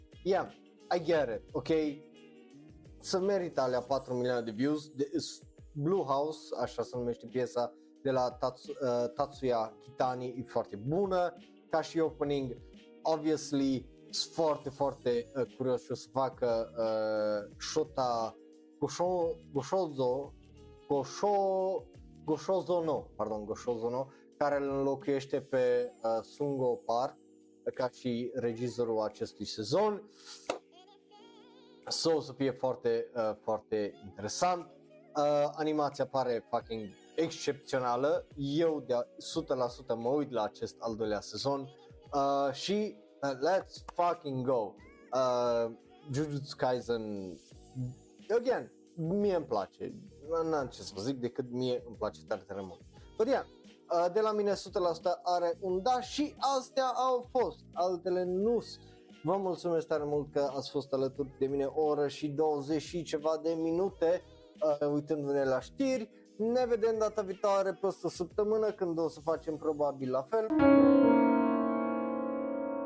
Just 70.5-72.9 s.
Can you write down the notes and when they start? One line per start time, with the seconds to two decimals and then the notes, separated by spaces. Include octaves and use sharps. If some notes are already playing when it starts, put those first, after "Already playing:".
Already playing: D#4 E4
70.59 C#4
70.77 B3
70.81 C4
71.03 A#3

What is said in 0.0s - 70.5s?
Yeah, I get it, ok? Să merită alea 4 milioane de views. De, Blue House, așa se numește piesa, de la Tatsu, uh, Tatsuya Kitani, e foarte bună ca și opening. Obviously, sunt foarte, foarte uh, curios ce o să facă uh, Shota Gosho, Goshozo, Gosho, Goshozo no, pardon, Goshozo no, care îl înlocuiește pe uh, Sungo Park ca și regizorul acestui sezon. So, o să fie foarte, uh, foarte interesant. Uh, animația pare fucking excepțională. Eu de 100% mă uit la acest al doilea sezon uh, și uh, let's fucking go. Uh, Jujutsu Kaisen, again, mie îmi place. N-am ce să vă zic decât mie îmi place tare tare mult. But yeah, uh, de la mine 100% are un da și astea au fost, altele nu Vă mulțumesc tare mult că ați fost alături de mine o oră și 20 și ceva de minute uh, uitându-ne la știri. Ne vedem data viitoare peste o săptămână când o să facem probabil la fel.